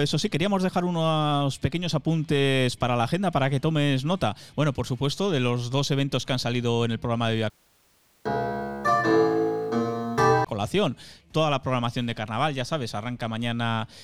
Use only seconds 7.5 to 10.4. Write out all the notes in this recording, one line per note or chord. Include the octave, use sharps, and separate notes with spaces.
C#2
F4 D5
A1 E3
A#2
D#4 G4 A4 G#5 B5